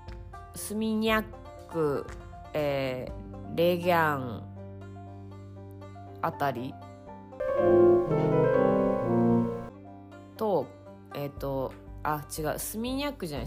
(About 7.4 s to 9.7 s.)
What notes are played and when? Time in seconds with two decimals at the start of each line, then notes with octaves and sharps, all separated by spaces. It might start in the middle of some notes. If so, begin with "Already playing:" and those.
Already playing: C5 D5
7.48 C#5
7.57 G#2 E3 A3 C4 F4 C5 D5
8.05 C2 C3 D#3
8.11 A4
8.22 A#4
8.32 B4
8.44 C5
8.53 B2 G3 C4 B4 C#5
9.02 A#2 F3 A#3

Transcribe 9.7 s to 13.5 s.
と、えっ、と、あ違う。スミニャックじゃない。